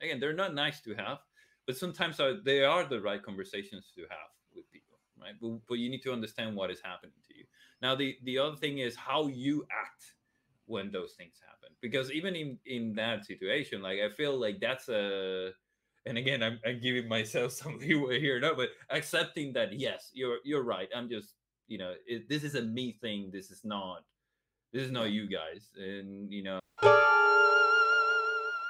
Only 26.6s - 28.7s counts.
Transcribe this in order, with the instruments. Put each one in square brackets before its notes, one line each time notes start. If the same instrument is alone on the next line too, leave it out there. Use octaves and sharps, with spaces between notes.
[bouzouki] G#4 A4 D5 [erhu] F6